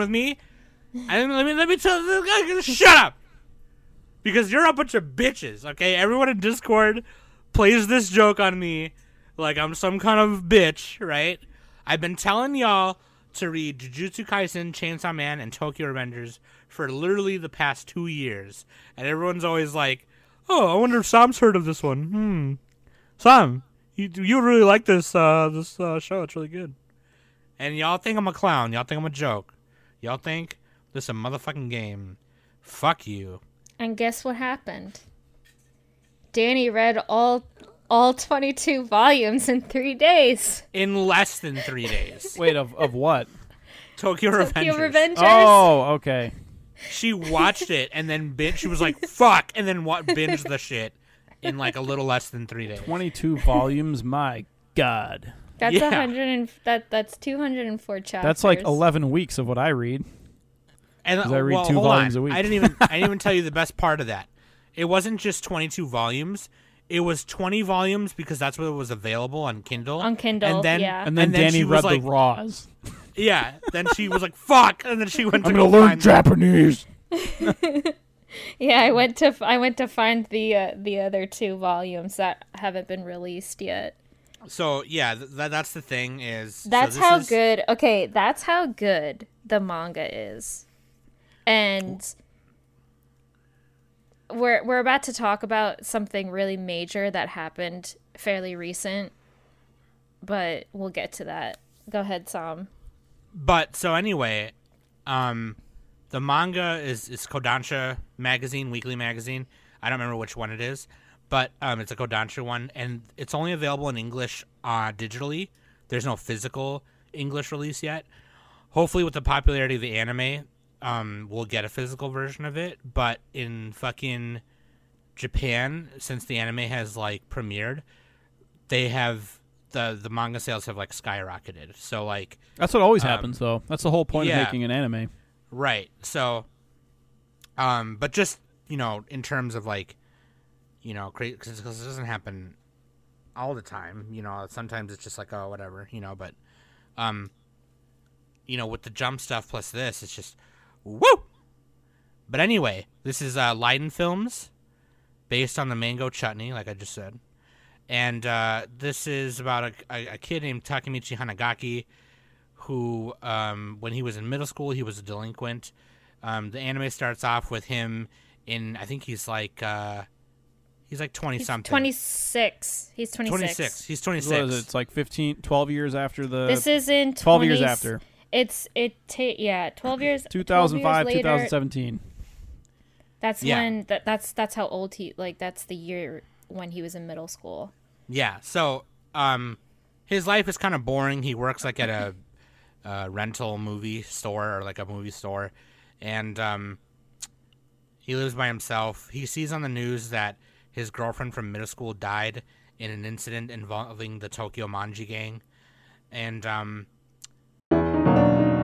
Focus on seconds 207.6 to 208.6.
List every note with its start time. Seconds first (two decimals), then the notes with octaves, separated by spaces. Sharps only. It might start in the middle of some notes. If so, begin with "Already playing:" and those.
207.71 E2 E4
207.94 D#4
208.05 B2 F#3 A#3
208.16 D4
208.39 D#4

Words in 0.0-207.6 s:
with me, and let me let me tell this guy, shut up, because you're a bunch of bitches. Okay, everyone in Discord plays this joke on me like I'm some kind of bitch, right? I've been telling y'all to read Jujutsu Kaisen, Chainsaw Man, and Tokyo Revengers for literally the past two years, and everyone's always like, "Oh, I wonder if Sam's heard of this one." Hmm, Sam, you you really like this uh, this uh, show? It's really good. And y'all think I'm a clown. Y'all think I'm a joke. Y'all think this is a motherfucking game. Fuck you. And guess what happened? Danny read all all 22 volumes in 3 days. In less than three days. wait of, of what Tokyo Revengers. Tokyo Revengers. oh okay She watched it and then binge. She was like, fuck. And then what binged the shit in like a little less than three days. 22 volumes my god That's Yeah. a 100 and that that's 204 chapters. that's like 11 weeks of what i read And 'Cause I read well, two hold volumes on. a week. I didn't even I didn't even tell you the best part of that. It wasn't just 22 volumes. It was 20 volumes because that's what was available on Kindle. On Kindle, And then, yeah. and then, Danny she was read like, the raws Yeah. Then she was like, "Fuck!" And then she went i'm go gonna learn find japanese Yeah, I went to I went to find the uh, the other two volumes that haven't been released yet. So yeah, th- that that's the thing is. so That's this how is- good. Okay, that's how good the manga is. And we're we're about to talk about something really major that happened fairly recent, but we'll get to that. Go ahead, Sam. But so anyway, um, the manga is is Kodansha magazine, weekly magazine. I don't remember which one it is, but um, it's a Kodansha one, and it's only available in English uh, digitally. There's no physical English release yet. Hopefully, with the popularity of the anime, um, we'll get a physical version of it. But in fucking Japan, since the anime has like premiered, they have the the manga sales have like skyrocketed. So like That's what always Um, happens, though. That's the whole point yeah. of making an anime. Right. So, um, but just you know, in terms of like, you know, because it doesn't happen all the time. You know, sometimes it's just like, oh, whatever. You know, but, um, you know, with the jump stuff plus this, it's just, woo. But anyway, this is uh, Liden Films, based on the Mango Chutney, like I just said, and uh, this is about a, a, a kid named Takemichi Hanagaki who, um, when he was in middle school, he was a delinquent. Um, the anime starts off with him in, I think he's like, uh, he's like twenty He's something. 26. He's 26. 26. He's What twenty is six. it? It's like 15, 12 years after the. This is in 12 years after. It's it ta- yeah, 12 years 12 years 2005, later, 2017. That's Yeah. when that that's that's how old he like that's the year when he was in middle school. Yeah. So, um, his life is kind of boring. He works like at a, uh rental movie store or like a movie store, and um, he lives by himself. He sees on the news that his girlfriend from middle school died in an incident involving the Tokyo Manji gang, and um,